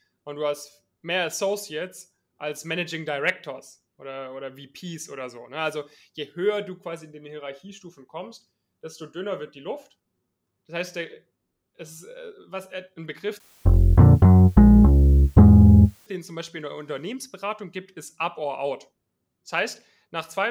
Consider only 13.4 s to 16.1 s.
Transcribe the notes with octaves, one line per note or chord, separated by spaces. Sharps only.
F1
F2 A#2 D3
F#2 F#3
A#1 G#3
C#2
E2 G#2 G#3